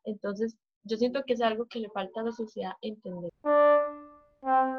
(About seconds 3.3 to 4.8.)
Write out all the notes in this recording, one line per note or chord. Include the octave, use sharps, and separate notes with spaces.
D4
C4